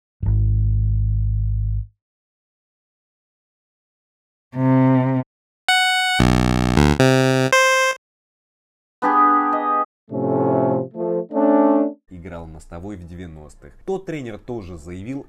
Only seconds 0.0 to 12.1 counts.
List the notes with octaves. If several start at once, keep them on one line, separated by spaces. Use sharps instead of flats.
D1 G#1
C3
F#5
B1
D2
C3
C5
B3 D4 G4 G#4
D#5
A2 C3 F3 A3 C#4
F3 A3
A3 C#4 D4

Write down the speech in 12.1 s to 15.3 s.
играл Мостовой в 90-х. Тот тренер тоже заявил